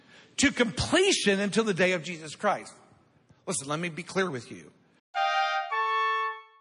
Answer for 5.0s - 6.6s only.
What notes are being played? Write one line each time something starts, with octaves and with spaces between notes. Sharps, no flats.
D#5 F5 G5
A4 A5 C#6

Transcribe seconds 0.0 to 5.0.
To completion until the day of Jesus Christ. Listen, let me be clear with you.